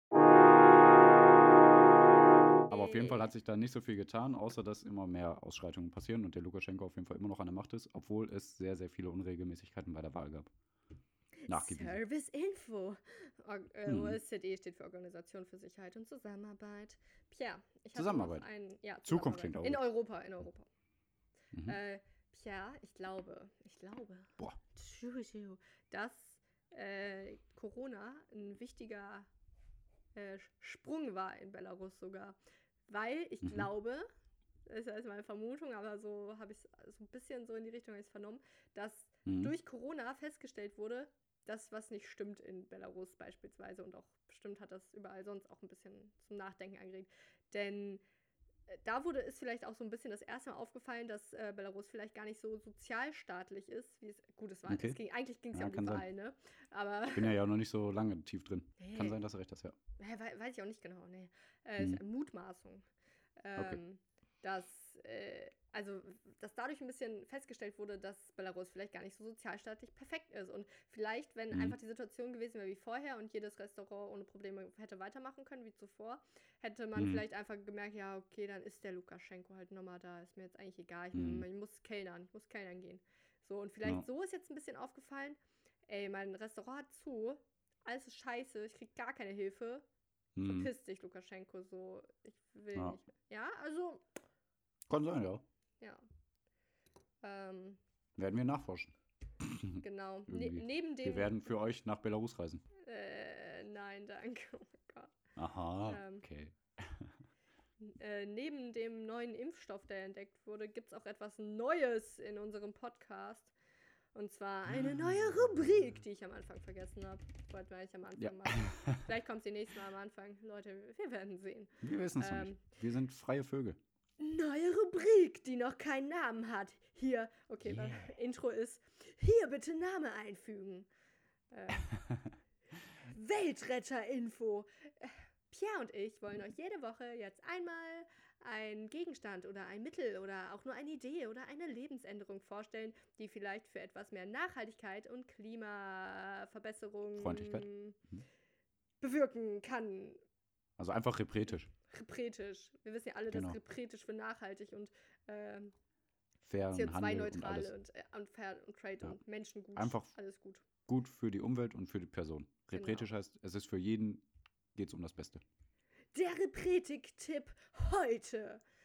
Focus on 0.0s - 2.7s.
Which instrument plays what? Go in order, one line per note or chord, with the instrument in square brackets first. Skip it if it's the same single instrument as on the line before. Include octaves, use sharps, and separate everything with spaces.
[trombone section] B2 D#3 D#4 F4 F#4 G#4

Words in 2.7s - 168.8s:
aber auf jeden Fall hat sich da nicht so viel getan, außer dass immer mehr Ausschreitungen passieren und der Lukaschenko auf jeden Fall immer noch an der Macht ist, obwohl es sehr, sehr viele Unregelmäßigkeiten bei der Wahl gab. Service Info. Äh, Hm. OSZE steht für Organisation für Sicherheit und Zusammenarbeit. Pierre, ich habe Zusammenarbeit. noch ein ja, Zukunft Zusammenarbeit. klingt auch In. Europa, in Europa. Mhm. Äh, Pierre, ich glaube, ich glaube, Boah. dass äh, Corona ein wichtiger äh, Sprung war in Belarus sogar. Weil ich Mhm. glaube, das ist meine Vermutung, aber so habe ich es so ein bisschen so in die Richtung vernommen, dass Mhm. durch Corona festgestellt wurde, dass was nicht stimmt in Belarus beispielsweise und auch bestimmt hat das überall sonst auch ein bisschen zum Nachdenken angeregt. Denn da wurde es vielleicht auch so ein bisschen das erste Mal aufgefallen, dass äh, Belarus vielleicht gar nicht so sozialstaatlich ist, wie es. Gut, es war. Okay. Es ging, eigentlich ging es Ja, ja, um die. Wahl, ne? Aber Ich bin ja, ja noch nicht so lange tief drin. Nee. Kann sein, dass du recht hast, ja. Wei- weiß ich auch nicht genau, nee. Äh, ist eine Mutmaßung. Ähm, Dass, äh, also, dass dadurch ein bisschen festgestellt wurde, dass Belarus vielleicht gar nicht so sozialstaatlich perfekt ist. Und vielleicht, wenn Mhm. einfach die Situation gewesen wäre wie vorher und jedes Restaurant ohne Probleme hätte weitermachen können wie zuvor, hätte man Mhm. vielleicht einfach gemerkt, ja, okay, dann ist der Lukaschenko halt nochmal da. Ist mir jetzt eigentlich egal. Ich, Mhm. ich muss kellnern, ich muss kellnern gehen. So, und vielleicht Ja. so ist jetzt ein bisschen aufgefallen, ey, mein Restaurant hat zu, alles ist scheiße, ich krieg gar keine Hilfe. Hm. Verpiss dich, Lukaschenko, so, ich will Ja. nicht mehr. Ja, also, Kann sein, ja. Ja. Ähm, Werden wir nachforschen. genau. Ne neben dem. Wir werden für euch nach Belarus reisen. Äh, nein, danke. Oh mein Gott. Aha, Ähm. okay. Äh, neben dem neuen Impfstoff, der entdeckt wurde, gibt es auch etwas Neues in unserem Podcast. Und zwar eine neue Rubrik, die ich am Anfang vergessen habe. Wollten wir eigentlich am Anfang Ja. machen. Vielleicht kommt sie nächstes Mal am Anfang. Leute, wir werden sehen. Wir wissen es ähm, nicht. Wir sind freie Vögel. Neue Rubrik, die noch keinen Namen hat. Hier, okay, Yeah. Intro ist. Hier bitte Name einfügen. Äh, Weltretter-Info. Pierre und ich wollen euch jede Woche jetzt einmal einen Gegenstand oder ein Mittel oder auch nur eine Idee oder eine Lebensänderung vorstellen, die vielleicht für etwas mehr Nachhaltigkeit und Klimaverbesserung. Mhm. bewirken kann. Also einfach repretisch. Repretisch. Wir wissen ja alle, Genau. dass repretisch für nachhaltig und ähm, und CO2-neutral alles. und, äh, und fair und trade Ja. und Menschengut. Einfach- alles gut. Gut für die Umwelt und für die Person. Genau. Repretisch heißt, es ist für jeden, geht es um das Beste. Der Repretik-Tipp heute.